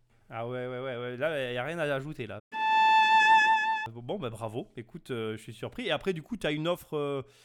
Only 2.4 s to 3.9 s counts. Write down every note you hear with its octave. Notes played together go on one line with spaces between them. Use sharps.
A5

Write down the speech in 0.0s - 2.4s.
ouais, ouais, ouais. là il n'y a rien à ajouter là.